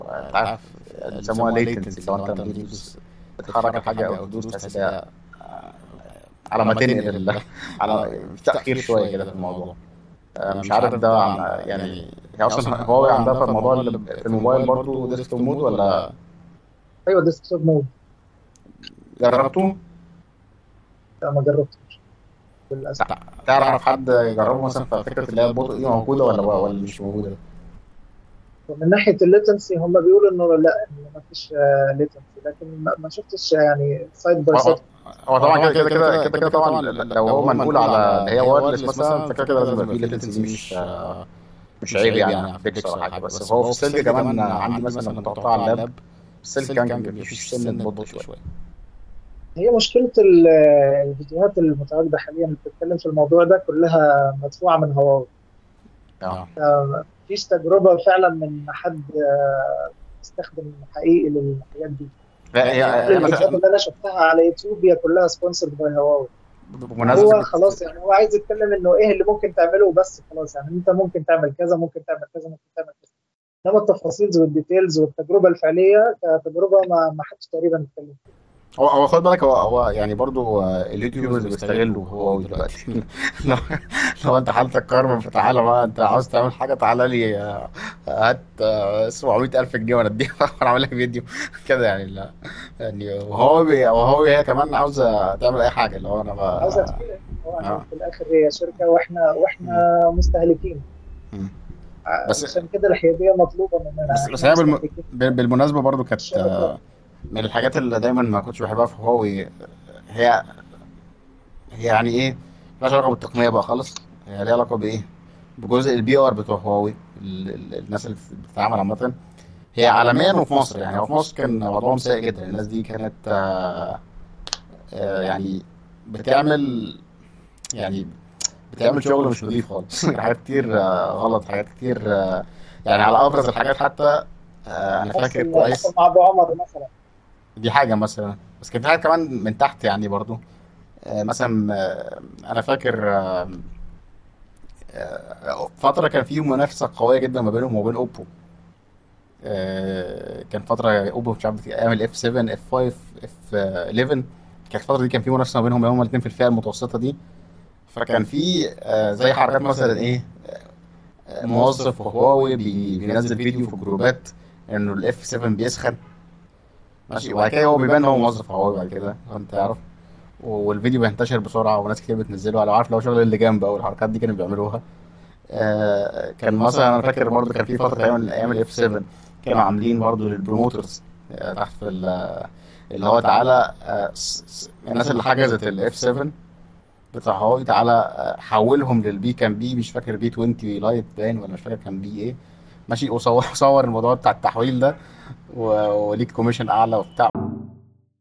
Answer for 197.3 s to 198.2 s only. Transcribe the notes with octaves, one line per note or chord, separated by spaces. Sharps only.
G2 B2 D3 D#3 G3 A3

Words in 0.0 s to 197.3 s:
انت عارف بيسموها latency اللي هو انت لما تدوس بتحرك الحاجة أو تدوس تحس آه، على ما تنقل على في تأخير شوية كده في الموضوع. آه، مش عارف ده عن- يعني هي أصلا هواوي عندها في الموضوع في الموبايل برضه desktop mode ولا؟ أيوه desktop mode جربته؟ لا ما جربتش للأسف. تعرف حد يجربه مثلا ففكره اللي هي البطء دي موجودة ولا ولا مش موجودة؟ ومن ناحية ال latency هم بيقولوا إنه لا انه ما فيش latency لكن ما شفتش يعني side by side هو طبعا كده كده كده كده طبعا لو هو منقول على اللي هي wireless مثلا فكده كده لازم يبقى فيه ليتنسي مش مش عيب يعني على فيكس ولا حاجة. بس هو في السلك كمان عندي مثلا لما تحطها على اللاب السلك كان فيه سن بطء شوية. هي مشكلة ال- الفيديوهات المتواجدة حاليا اللي بتتكلم في الموضوع ده كلها مدفوعة من هواوي. آه. مفيش تجربة فعلا من حد آه، استخدم حقيقي للحاجات دي. هي الفيديوهات اللي أنا شفتها على يوتيوب هي كلها sponsored by Huawei. هو بمناسبه خلاص يعني هو عايز يتكلم إنه إيه اللي ممكن تعمله بس خلاص يعني أنت ممكن تعمل كذا ممكن تعمل كذا ممكن تعمل كذا. إنما التفاصيل وال details والتجربة الفعلية كتجربة ما حدش تقريبا اتكلم فيها. هو هو خد بالك هو هو يعني برضو آه، ال YouTubers بيستغلوا هو دلوقتي. لو لو انت حالتك كرم فتعالى بقى انت عاوز تعمل حاجة تعالى لي آه، هات آه، 700000 جنيه وأنا اديها. وأنا اعمل لك فيديو. كده يعني لا. يعني وهو بي وهو هي كمان عاوزة تعمل أي حاجة. اللي هو أنا بقى عاوزة تقول هو آه. في الآخر هي شركة وإحنا وإحنا مستهلكين. مم. بس- عشان كده الحيادية مطلوبة مننا. بس- بس هي بالم- بالمناسبة برضو كانت. آه، من الحاجات اللي دايما ما كنتش بحبها في هواوي هي هي يعني إيه؟ ملهاش علاقة بالتقنية بقى خالص. هي ليها علاقة بإيه؟ بجزء ال PR بتوع هواوي ال- ال- الناس اللي بتتعامل عامة. هي عالميا وفي مصر يعني هو في مصر كان وضعهم سيء جدا. الناس دي كانت آه، آه، يعني بتعمل يعني بتعمل شغل مش نظيف خالص. حاجات كتير آه، غلط حاجات كتير آه، يعني على أبرز الحاجات حتى آه، أنا فاكر كويس. مع أبو عمر مثلا. دي حاجة مثلا. بس كان في حاجة كمان من تحت يعني برضو. آه، مثلا آه، أنا فاكر آه، فترة كان في منافسة قوية جدا ما بينهم وبين أوبو. آه، كان فترة أوبو مش عارف أيام ال F 7 F 5 F 11 كانت الفترة دي كان في منافسة ما بينهم هما الاتنين في الفئة المتوسطة دي. فكان في زي حركات مثلا آه، موظف هواوي بي- بينزل فيديو في الجروبات إنه ال F 7 بيسخن. ماشي. وبعد كده هو بيبان هو موظف هواوي بعد كده أنت عارف. والفيديو بينتشر بسرعة وناس كتير بتنزله. لو عارف لو شغل اللي جنب أو الحركات دي كانوا بيعملوها. آه كان مثلا أنا فاكر برضه كان في فترة أيام أيام ال F 7 كانوا عاملين برضه لل promoters آه تحت في ال- اللي هو تعالى آه الناس اللي حجزت ال F 7 بتاع هواوي تعالى آه، حولهم لل P كان P مش فاكر P 20 Lite باين ولا مش فاكر كان P إيه ماشي. وصور صور الموضوع بتاع التحويل ده. وليك commission أعلى وبتاع.